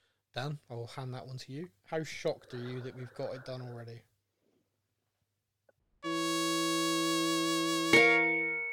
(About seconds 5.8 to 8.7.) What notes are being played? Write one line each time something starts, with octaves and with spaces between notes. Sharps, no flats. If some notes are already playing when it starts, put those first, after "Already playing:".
E3 C#5
A#4 F5 C#7